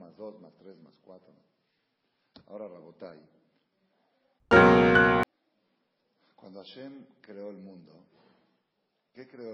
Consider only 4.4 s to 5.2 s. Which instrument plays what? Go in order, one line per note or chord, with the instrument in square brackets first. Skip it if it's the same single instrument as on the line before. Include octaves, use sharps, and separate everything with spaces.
[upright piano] C#2 B2 F#3 A#3 F6
F#6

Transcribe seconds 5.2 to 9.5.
Cuando Hashem creó el mundo, ¿Qué creó